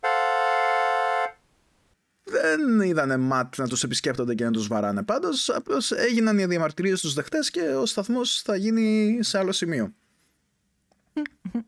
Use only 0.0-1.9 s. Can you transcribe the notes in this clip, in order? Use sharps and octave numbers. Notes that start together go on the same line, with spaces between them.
A4 C5 F5 F#5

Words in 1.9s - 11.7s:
δεν είδανε ματ να τους επισκέπτονται και να τους βαράνε. Πάντως απλώς έγιναν οι διαμαρτυρίες στους δεχτές και ο σταθμός θα γίνει σε άλλο σημείο.